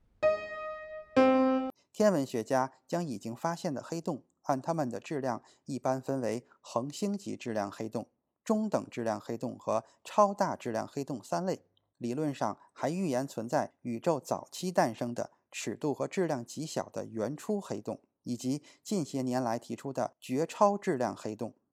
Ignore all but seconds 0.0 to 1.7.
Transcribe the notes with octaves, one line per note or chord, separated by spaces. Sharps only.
D#5
C4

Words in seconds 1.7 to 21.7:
天文学家将已经发现的黑洞按它们的质量一般分为恒星级质量黑洞、中等质量黑洞和超大质量黑洞三类。理论上还预言存在宇宙早期诞生的尺度和质量极小的原初黑洞，以及近些年来提出的绝超质量黑洞。